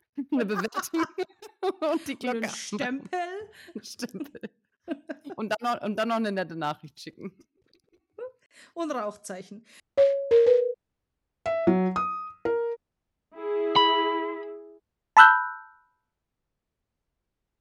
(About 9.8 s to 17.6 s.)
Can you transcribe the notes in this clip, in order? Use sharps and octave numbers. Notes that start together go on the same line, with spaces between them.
C#5
A#4
B4
E5
F#3
D#6
A#4
E4 G#4
B5
A5 B5 E6 F#6 G6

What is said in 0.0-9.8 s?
eine Bewertung und die Glocke. Und Stempel. Stempel. Und dann, noch, und dann noch eine nette Nachricht schicken. Und Rauchzeichen.